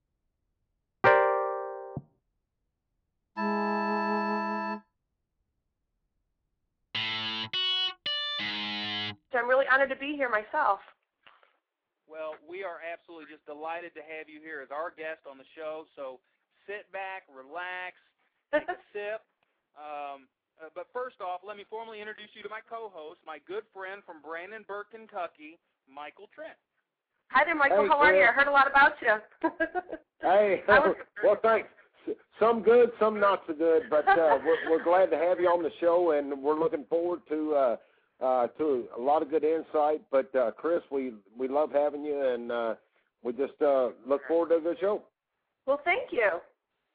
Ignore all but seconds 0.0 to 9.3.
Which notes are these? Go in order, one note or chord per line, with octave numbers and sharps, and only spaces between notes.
G4 A#4 C5 D5
G#3 E4 A5
A2
F#4
D5
G#2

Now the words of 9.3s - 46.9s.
I'm really honored to be here myself. Well, we are absolutely just delighted to have you here as our guest on the show. So sit back, relax, take a sip. Um, uh, but first off, let me formally introduce you to my co-host, my good friend from Brandenburg, Kentucky, Michael Trent. Hi there, Michael. Hey, How are you? I heard a lot about you. hey, well, thanks. Some good, some not so good, but uh, we're, we're glad to have you on the show, and we're looking forward to uh, uh, to a lot of good insight. But uh, Chris, we we love having you, and uh, we just uh, look forward to the show. Well, thank you.